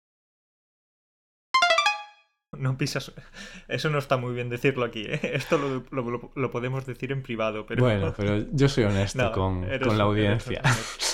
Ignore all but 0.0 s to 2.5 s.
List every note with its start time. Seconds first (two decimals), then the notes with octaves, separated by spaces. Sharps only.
1.54 C6
1.62 F5
1.70 E5
1.78 D6
1.86 G#5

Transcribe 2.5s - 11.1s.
No pisas... Eso no está muy bien decirlo aquí, ¿eh? Esto lo, lo, lo podemos decir en privado, pero... Bueno, pero yo soy honesto No, con, con la audiencia.